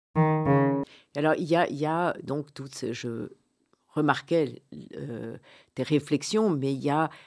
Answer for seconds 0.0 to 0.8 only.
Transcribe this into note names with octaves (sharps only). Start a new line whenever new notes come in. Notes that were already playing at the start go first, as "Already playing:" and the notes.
D#3
C#3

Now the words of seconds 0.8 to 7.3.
Alors il y a, donc toutes ces, je remarquais euh, tes réflexions, mais il y a,